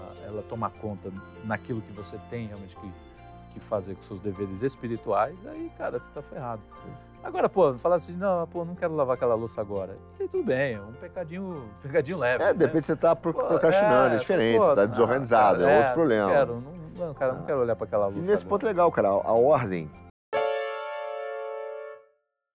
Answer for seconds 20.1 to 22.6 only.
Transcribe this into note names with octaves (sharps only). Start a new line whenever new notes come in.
A4 C#5 D5 F5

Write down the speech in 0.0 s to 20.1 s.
ela tomar conta naquilo que você tem realmente que, que fazer com seus deveres espirituais, aí, cara, você está ferrado. Agora, pô, falar assim, não, pô, não quero lavar aquela louça agora. E tudo bem, é um pecadinho, pecadinho leve. É, né? depende se você tá procrastinando, é, é diferente, pô, você tá desorganizado, é, é outro problema. Não quero, não, não, cara, não quero olhar para aquela louça. E nesse agora. ponto legal, cara, a ordem,